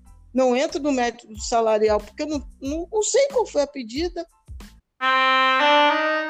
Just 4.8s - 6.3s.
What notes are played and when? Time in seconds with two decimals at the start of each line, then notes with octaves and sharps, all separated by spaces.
5.02 C4
5.60 D4
5.90 D#4